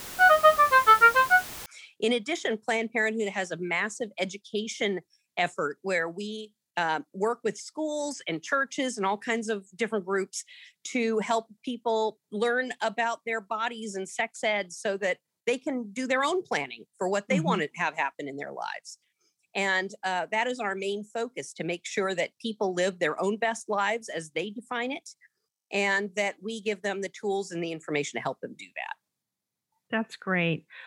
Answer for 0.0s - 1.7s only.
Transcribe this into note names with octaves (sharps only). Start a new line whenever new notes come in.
F#5
D#5
D#5
D5
C5
A4
A#4
C5
F#5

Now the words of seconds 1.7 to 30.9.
In addition, Planned Parenthood has a massive education effort where we uh, work with schools and churches and all kinds of different groups to help people learn about their bodies and sex ed so that they can do their own planning for what they mm-hmm. want to have happen in their lives. And uh, that is our main focus to make sure that people live their own best lives as they define it, and that we give them the tools and the information to help them do that. That's great.